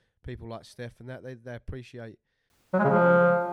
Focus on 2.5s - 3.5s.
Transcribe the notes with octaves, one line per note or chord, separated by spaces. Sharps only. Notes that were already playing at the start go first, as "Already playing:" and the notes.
F#3
G#3
C#3
F3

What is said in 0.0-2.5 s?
people like Steph and that they they appreciate